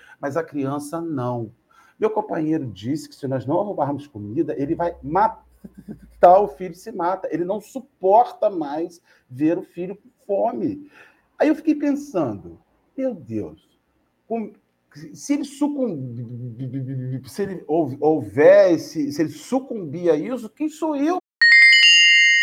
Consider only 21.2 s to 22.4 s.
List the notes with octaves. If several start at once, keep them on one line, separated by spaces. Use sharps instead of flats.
A#6
C7
C7
F#7
F7